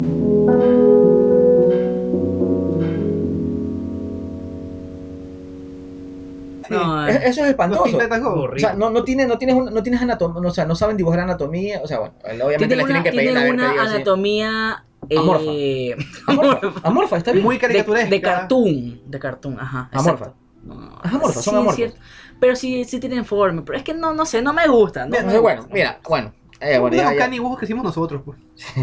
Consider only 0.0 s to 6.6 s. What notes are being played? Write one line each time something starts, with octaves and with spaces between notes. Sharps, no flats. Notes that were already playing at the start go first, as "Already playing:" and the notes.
Already playing: E2 C#3 E3
G#3
B3
G#4
F#3
B4
F#3
B3
F#2
F#2
E3
G#3
E2